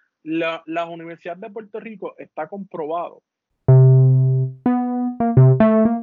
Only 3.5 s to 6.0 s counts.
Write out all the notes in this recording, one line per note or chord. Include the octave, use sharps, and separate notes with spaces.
C3
B3
A#3
C3
A3
A#3